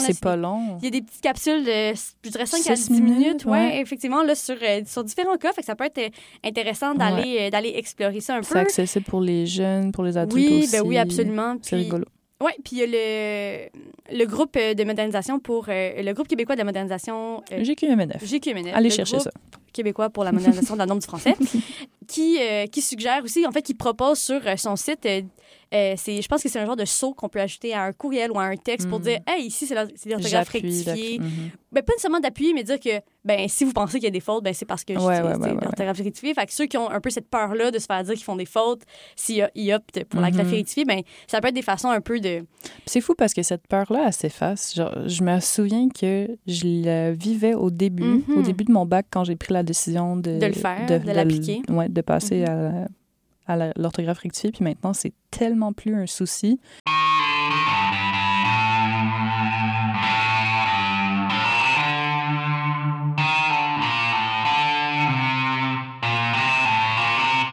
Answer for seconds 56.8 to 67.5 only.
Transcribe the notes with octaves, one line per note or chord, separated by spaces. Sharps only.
D#3
D3
D#3
A2
G2
G2
G2
A2
G2
A2
G2
A2
A#2
C3
D3
D#3
D3
A2
A#2
A2
D3
C3
A#2
C3
A2
A#2
C3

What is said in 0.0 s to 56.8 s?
C'est C'est pas long. il y a des petites capsules de, je dirais 5 à Six 10 minutes, minutes, ouais, ouais. effectivement, là, sur, euh, sur différents cas. Fait que ça peut être intéressant d'aller d'aller explorer ça un C'est peu. accessible pour les jeunes, pour les adultes Oui, aussi. ben oui, absolument. C'est rigolo. Ouais, puis il y a le, le groupe euh, de modernisation pour euh, le groupe québécois de la modernisation euh, GQMNF. GQMNF. Allez le chercher groupe ça. Québécois pour la modernisation de la norme du français, qui, euh, qui suggère aussi, en fait, qui propose sur euh, son site, euh, c'est, je pense que c'est un genre de saut qu'on peut ajouter à un courriel ou à un texte pour Mhm. dire, hey, ici, c'est la- l'orthographe rectifiée. Mhm. Ben, pas nécessairement d'appuyer, mais dire que ben, si vous pensez qu'il y a des fautes, ben, c'est parce que Ouais, ouais, ouais, l'orthographe rectifiée. Fait que ceux qui ont un peu cette peur-là de se faire dire qu'ils font des fautes, s'ils ils optent pour la Mhm. graphie rectifiée, ben, ça peut être des façons un peu de. C'est fou parce que cette peur-là, elle s'efface. Je me souviens que je la vivais au début, au début de mon bac, quand j'ai pris la décision de... De le faire, de l'appliquer. ouais, de passer Mhm. à la- à la- l'orthographe rectifiée. Puis maintenant, c'est tellement plus un souci.